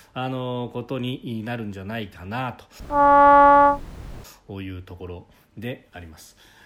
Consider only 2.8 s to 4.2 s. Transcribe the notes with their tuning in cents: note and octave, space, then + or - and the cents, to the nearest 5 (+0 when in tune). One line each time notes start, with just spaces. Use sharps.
C#4 +45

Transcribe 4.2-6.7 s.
というところであります。